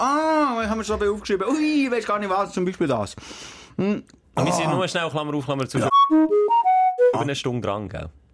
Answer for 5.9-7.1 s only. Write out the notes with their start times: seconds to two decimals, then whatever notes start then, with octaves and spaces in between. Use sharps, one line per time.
5.91 C#6
6.11 D#4
6.30 G#4
6.49 A#5
6.65 F#5
6.99 B4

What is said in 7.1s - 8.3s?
über eine Stunde dran, gell?